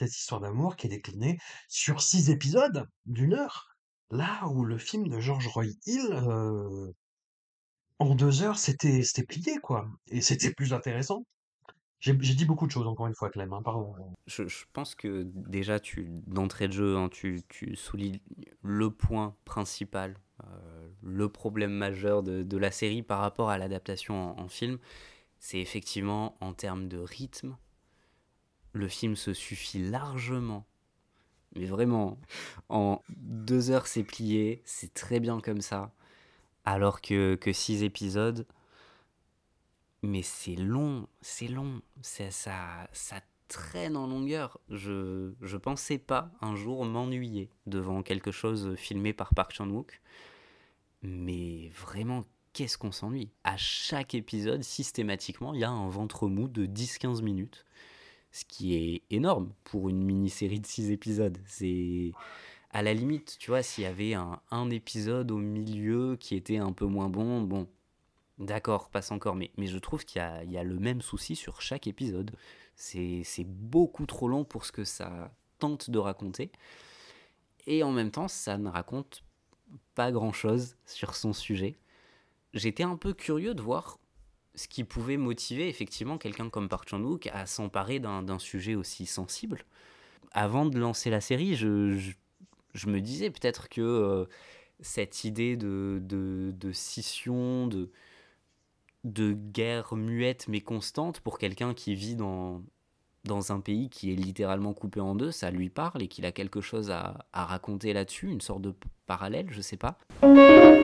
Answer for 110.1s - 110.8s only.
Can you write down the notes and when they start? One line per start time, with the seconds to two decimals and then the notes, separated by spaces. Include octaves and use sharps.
110.23 C#4
110.36 C#5
110.49 D#4
110.57 F4
110.63 D#4